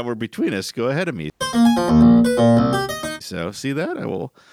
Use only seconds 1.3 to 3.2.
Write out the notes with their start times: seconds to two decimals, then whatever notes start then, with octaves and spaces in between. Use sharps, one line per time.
1.41 C5
1.53 A#3
1.65 G#5
1.77 F3
1.88 D#2
2.01 A#1
2.25 B4
2.37 A#2
2.57 C2
2.73 G4
2.89 D#5
3.03 D#4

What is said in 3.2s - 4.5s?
So see that? I will.